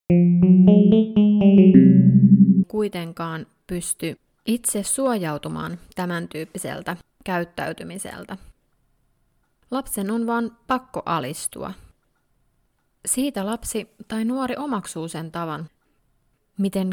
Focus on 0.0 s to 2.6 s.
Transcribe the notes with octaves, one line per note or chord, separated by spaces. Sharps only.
F3
F#3
G#3
A3
G#3
G3
F#3
C3